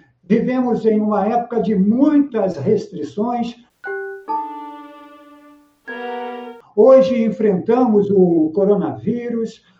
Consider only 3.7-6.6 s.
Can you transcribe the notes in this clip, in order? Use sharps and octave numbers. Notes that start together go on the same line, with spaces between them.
G4 G5 F#6
D4 D#4 G#4 A4 A5
G3 A#3 B3 A#4 G#6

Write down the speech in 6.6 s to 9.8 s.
Hoje enfrentamos o coronavírus,